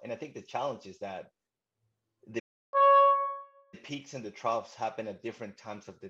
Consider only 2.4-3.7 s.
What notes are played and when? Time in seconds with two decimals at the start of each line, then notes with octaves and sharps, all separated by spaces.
2.75 C#5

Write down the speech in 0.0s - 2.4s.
And I think the challenge is that the